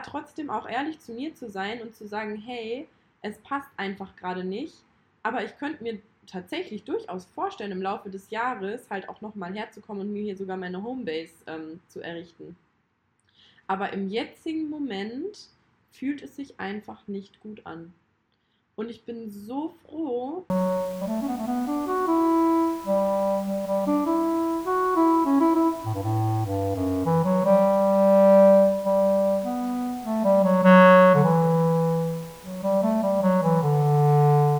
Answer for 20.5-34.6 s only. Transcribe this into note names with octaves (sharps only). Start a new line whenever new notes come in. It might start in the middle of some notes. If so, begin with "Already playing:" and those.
Already playing: F#3
G3
A3
C#4
B3
A3
B3
D4
F#4
E4
G3
G3
G3
D4
E4
F#4
E4
C#4
E4
E4
A2
G2
A2
G2
F#2
E3
F#3
G3
G3
B3
A3
G3
F#3
F#3
D3
E3
F#3
G3
A3
G3
F#3
E3
D3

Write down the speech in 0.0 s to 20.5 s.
trotzdem auch ehrlich zu mir zu sein und zu sagen, hey, es passt einfach gerade nicht, aber ich könnte mir tatsächlich durchaus vorstellen, im Laufe des Jahres halt auch nochmal herzukommen und mir hier sogar meine Homebase ähm, zu errichten. Aber im jetzigen Moment fühlt es sich einfach nicht gut an. Und ich bin so froh,